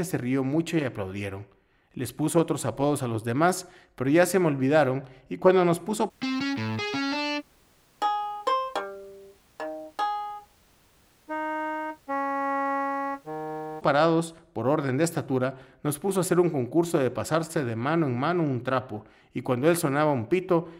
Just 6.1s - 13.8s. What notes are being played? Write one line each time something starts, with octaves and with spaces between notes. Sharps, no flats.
C4
C#4
A2
G#4
C#4
D4
G#4
C5
G3
D#3
G#4
D#4
C#4
D#3